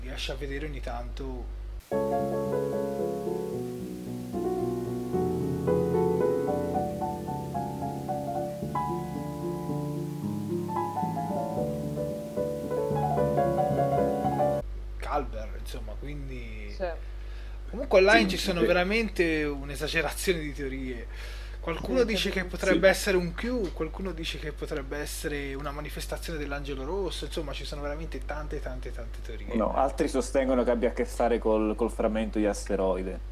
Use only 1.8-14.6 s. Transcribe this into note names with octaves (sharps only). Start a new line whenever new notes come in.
C#2 A4 C#5
C#5 F5
C#2
A4 C#5
C#2
G#4 B4
C#2 A4 C#5
F3 G#4 B4
F3 F#4 A4
B2 F#4
B1
B2
B1 F4
F#4
B2 F4
B2
F1 F#4
C#3
F2 G#4 B4
F3 F#4 A4
F2 G#4 B4
F1 D5 F#5
C#2 D5 F#5
F3 F#5 A5
C#3 F#5 A5
C#2 F5 G#5
C#2 F5 G#5
C#2 D5 F#5
F5
F3 D5 F#5
D2
G#5 B5
F3
D3
F3
D3
F3
G#2
F3
A5
F3 G#5 B5
F#5 A5
A1
F5 G#5
A1 D5
C#5 F5
D2 B4 D5
D3
B4 D5
D2
D2 B4 D5
D3
B4
A4 C#5
D2
G#5
F#5
F5
C#2 B4 D5
C#5 F5
F3
D5 F#5
C#3
C#5 F5
F5
C#2 B4 D5
C#3 F#5
G#5
D5 F#5